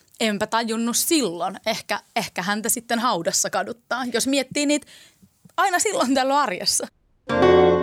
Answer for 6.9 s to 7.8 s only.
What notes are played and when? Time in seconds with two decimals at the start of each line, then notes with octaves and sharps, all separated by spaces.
7.29 F2 A#3 D4 C5
7.42 F#4